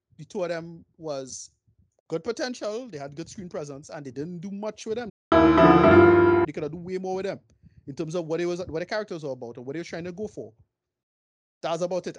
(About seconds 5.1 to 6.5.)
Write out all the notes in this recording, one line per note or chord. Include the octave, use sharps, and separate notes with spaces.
D#2 E4
D3 F3 E4
G2 E4
F4